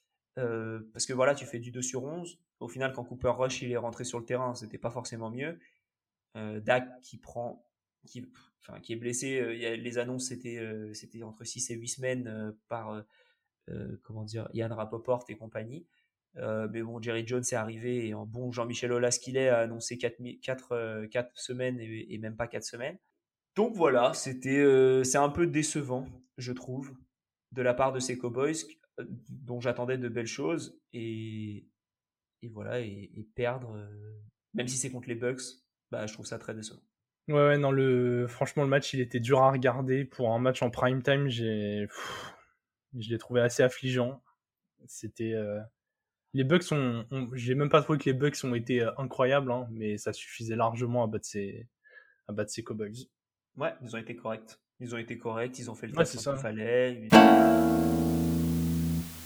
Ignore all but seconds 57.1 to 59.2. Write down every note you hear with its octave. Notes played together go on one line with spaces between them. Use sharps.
E2 A3 A#3 C#4 E4 F#5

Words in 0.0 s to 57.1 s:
Euh, parce que voilà, tu fais du 2 sur 11. Au final, quand Cooper Rush il est rentré sur le terrain, c'était pas forcément mieux. Dak qui prend, qui, enfin, qui est blessé. les annonces c'était c'était entre 6 et 8 semaines par comment dire Yann Rapoport et compagnie. mais bon, Jerry Jones est arrivé et en bon Jean-Michel Aulas qu'il est a annoncé 4, 4, 4 semaines et, et, même pas 4 semaines. Donc voilà, c'était c'est un peu décevant, je trouve, de la part de ces Cowboys dont j'attendais de belles choses et, et voilà et, perdre même si c'est contre les Bucks, bah je trouve ça très décevant. Ouais, ouais, non, le, franchement, le match, il était dur à regarder. Pour un match en prime time, j'ai, je l'ai trouvé assez affligeant. C'était, euh... les Bucks ont, j'ai même pas trouvé que les Bucks ont été euh, incroyables, hein, mais ça suffisait largement à battre ces, à battre ces Cowboys. Ouais, ils ont été corrects. Ils ont été corrects, ils ont fait le taf qu'il fallait.